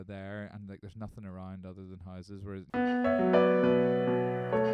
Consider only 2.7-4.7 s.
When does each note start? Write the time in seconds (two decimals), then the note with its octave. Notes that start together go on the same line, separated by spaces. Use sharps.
2.74 B3
3.04 C#5 E5
3.19 F#3
3.33 B4 D5
3.63 B2 B4
4.07 B2
4.52 A3 A4 C#5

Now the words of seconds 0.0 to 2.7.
there and like there's nothing around other than houses whereas